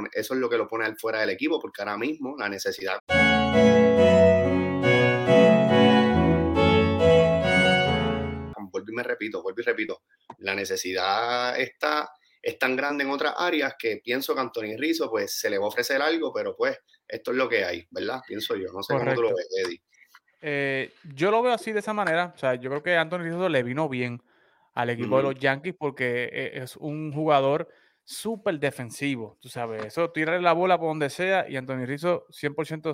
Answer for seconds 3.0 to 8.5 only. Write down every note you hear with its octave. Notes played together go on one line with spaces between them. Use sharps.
E2 C#3 A3 C#4 C#5 F#5
A2 F#3 A3 C#4 B4 E5
F#2 F#3 B3 B4 E5
C#3 F#3 C#4
B2 B3 C#5 F#5
C#3 F#3 A3 C#4 B4 E5
A2 A3 C#4 F#4 B4
E2 E3 C#4
F#2 E3 A3 C#4 A4 C#5
E2 E3 C#4 B4 E5
C#3 F#3 B3 C#5 F#5
E2 C#3 A3 C#4